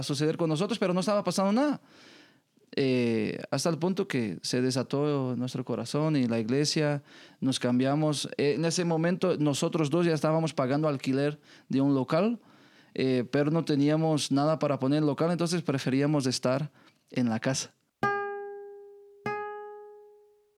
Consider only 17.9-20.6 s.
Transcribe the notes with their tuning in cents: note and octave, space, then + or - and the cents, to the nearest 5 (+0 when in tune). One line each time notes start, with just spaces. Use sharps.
G#4 -45
G#4 +5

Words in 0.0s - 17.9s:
suceder con nosotros, pero no estaba pasando nada. Eh, hasta el punto que se desató nuestro corazón y la iglesia, nos cambiamos. Eh, en ese momento nosotros dos ya estábamos pagando alquiler de un local, pero no teníamos nada para poner el local, entonces preferíamos estar en la casa.